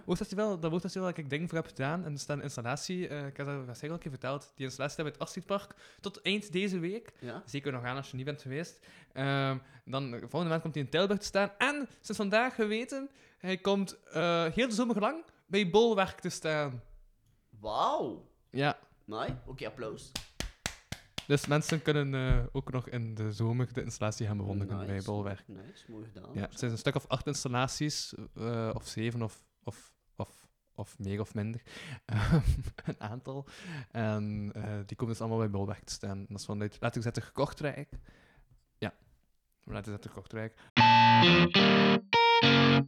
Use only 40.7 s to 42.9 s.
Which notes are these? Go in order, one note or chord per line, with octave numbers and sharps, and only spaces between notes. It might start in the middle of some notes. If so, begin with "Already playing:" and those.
A#2 A5
E2 F3
G3 A#3
A#4
C#3 A#3